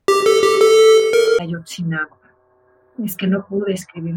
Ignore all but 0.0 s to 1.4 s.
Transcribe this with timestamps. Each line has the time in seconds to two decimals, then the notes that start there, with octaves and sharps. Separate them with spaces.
0.08 G4
0.26 A4
0.43 G4
0.61 A4
1.13 A#4